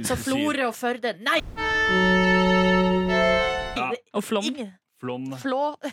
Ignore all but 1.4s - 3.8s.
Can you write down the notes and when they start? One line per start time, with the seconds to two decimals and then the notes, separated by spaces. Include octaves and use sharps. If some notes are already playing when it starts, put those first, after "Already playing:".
1.58 D#4 A4
1.89 F#3 A#5
3.08 A4 C5 E5
3.41 F#5